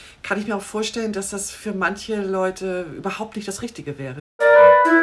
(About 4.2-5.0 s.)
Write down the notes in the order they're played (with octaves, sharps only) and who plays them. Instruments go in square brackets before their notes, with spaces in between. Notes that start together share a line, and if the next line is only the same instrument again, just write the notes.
[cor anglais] A#4 [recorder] D5
[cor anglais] B4
[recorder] E4